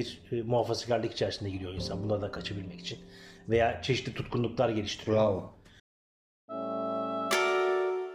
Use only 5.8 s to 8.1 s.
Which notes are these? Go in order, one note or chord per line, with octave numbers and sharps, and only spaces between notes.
A2 G3 C#4 E5
F#4 A4 A#4 D5